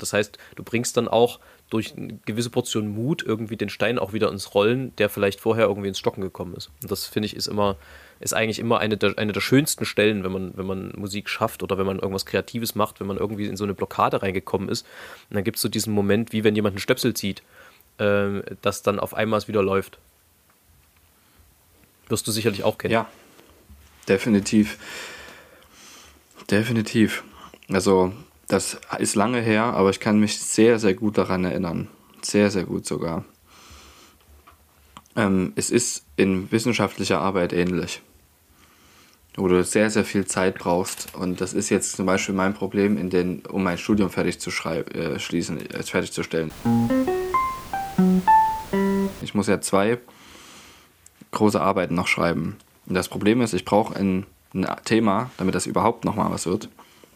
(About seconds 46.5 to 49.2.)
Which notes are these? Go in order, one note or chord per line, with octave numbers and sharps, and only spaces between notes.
A#2
C4
F#4
C6
G5
F#3
A5
G3